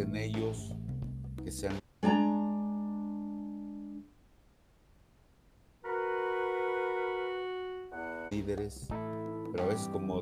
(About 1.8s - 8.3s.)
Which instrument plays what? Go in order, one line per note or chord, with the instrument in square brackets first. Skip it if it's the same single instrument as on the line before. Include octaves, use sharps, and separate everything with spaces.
[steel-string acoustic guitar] G#3 D4 G#5 A#5
[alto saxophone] F#4 [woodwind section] A#4 B4
[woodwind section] E2 F#5